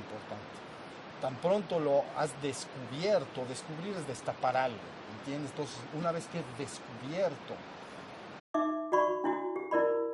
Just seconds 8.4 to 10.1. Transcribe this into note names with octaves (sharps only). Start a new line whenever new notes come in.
D#4 E5 D6
F#4 D5 B5 C#6
D4 E4 F#4
G4
E4 A#4 D5 B5